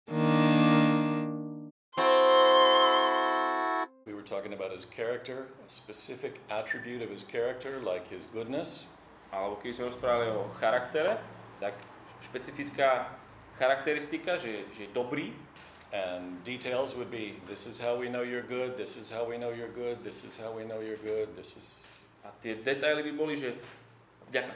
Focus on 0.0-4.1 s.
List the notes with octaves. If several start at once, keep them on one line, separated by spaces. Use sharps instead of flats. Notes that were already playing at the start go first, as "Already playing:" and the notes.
D#3 A#3 D4
C4 E4 F#4 A4 C6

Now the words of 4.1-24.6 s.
we were talking about his character, a specific attribute of his character, like his goodness, Alebo keď sme rozprávali o charaktere, tak špecifická charakteristika, že, že je dobrý And details would be this is how we know you're good, this is how we know you're good, this is how we know you're good, this is. a tie detaily by boli, že vďaka